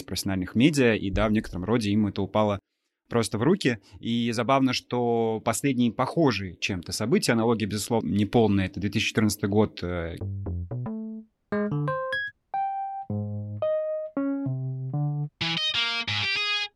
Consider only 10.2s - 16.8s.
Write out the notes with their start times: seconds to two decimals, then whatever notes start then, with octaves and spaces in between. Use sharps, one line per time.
10.21 G2
10.46 F2
10.71 B2
10.86 A3
11.52 G#3
11.72 D3
11.88 C5
12.13 G#6
12.54 G5
13.10 G#2
13.62 D#5
14.17 C#4
14.46 C3
14.94 D3
15.42 E3
15.58 D#5
15.75 A#3
16.08 G#2
16.23 G4
16.37 G#4